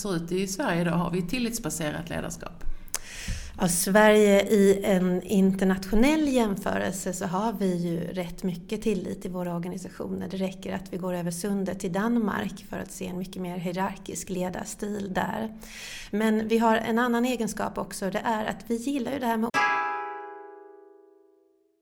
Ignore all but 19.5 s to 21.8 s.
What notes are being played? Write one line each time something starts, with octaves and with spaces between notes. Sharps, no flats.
E4 G4 G#4 B4 F5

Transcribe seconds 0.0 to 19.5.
ser ut i Sverige då? Har vi tillitsbaserat ledarskap? Av Sverige i en internationell jämförelse så har vi ju rätt mycket tillit i våra organisationer. Det räcker att vi går över sundet till Danmark för att se en mycket mer hierarkisk ledarstil där. Men vi har en annan egenskap också, det är att vi gillar ju det här med